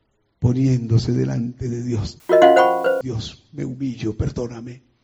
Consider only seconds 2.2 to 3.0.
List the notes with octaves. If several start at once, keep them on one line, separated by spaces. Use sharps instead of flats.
F4 F#4 A#4 D#5
C#4 F4 D#5 F5 F#5 C6
C5 F#5 G5 B5 C#6
B4 C5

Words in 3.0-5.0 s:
Dios, me humillo, perdóname.